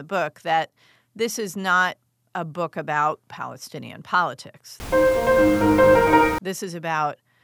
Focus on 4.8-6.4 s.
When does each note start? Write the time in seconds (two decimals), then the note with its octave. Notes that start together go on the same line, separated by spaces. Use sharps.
4.92 D#4 C5
5.16 A#3
5.27 C5
5.38 G#2
5.61 G#2 A#4
5.78 C5
5.84 D#3
5.95 A#4
6.07 D#4
6.13 A#4